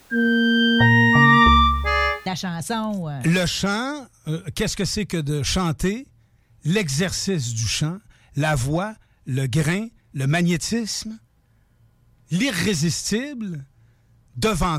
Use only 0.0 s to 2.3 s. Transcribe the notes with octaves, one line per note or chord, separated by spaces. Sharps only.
A#3 G6
A#2 A#5
C#3 D6
C#2
G#4 D5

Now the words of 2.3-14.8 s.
la chanson. euh. Le chant, euh, qu'est-ce que c'est que de chanter? L'exercice du chant, la voix, le grain, le magnétisme, l'irrésistible, devant